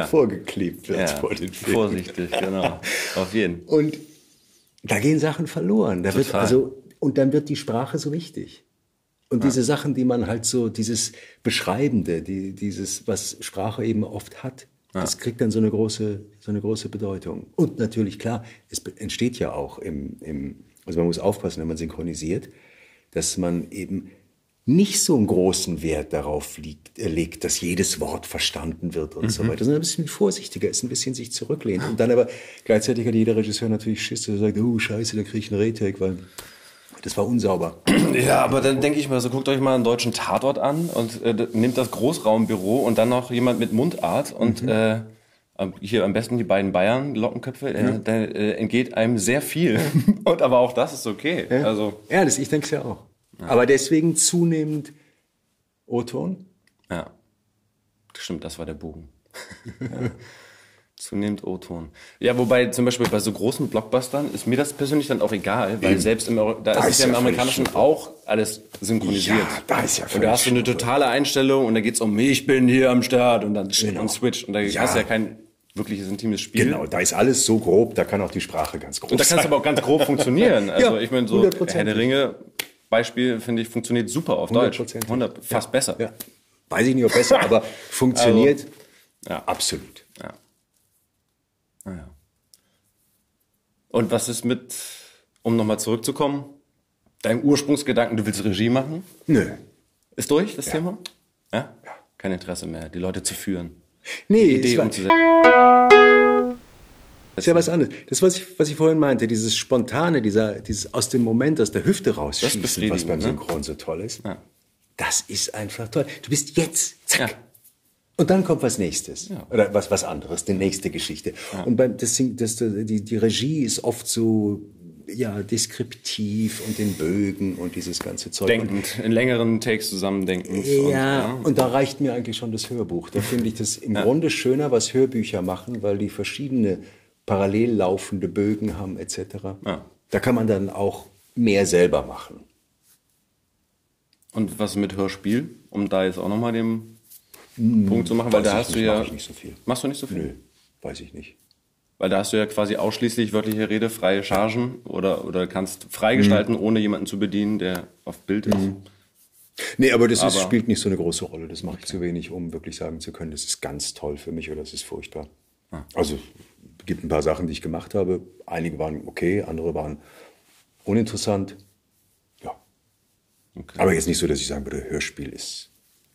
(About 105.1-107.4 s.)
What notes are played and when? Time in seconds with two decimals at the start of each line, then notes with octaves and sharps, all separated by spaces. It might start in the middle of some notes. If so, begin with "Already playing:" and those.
Already playing: E4
105.44 B3
105.90 G#4